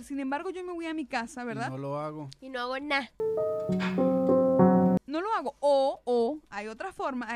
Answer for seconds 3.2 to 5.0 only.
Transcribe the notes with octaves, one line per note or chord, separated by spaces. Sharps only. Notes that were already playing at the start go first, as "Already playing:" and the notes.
Already playing: A4
D#5
F#3
C4
C4
F#3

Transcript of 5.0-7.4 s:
No lo hago. O, o, hay otra forma.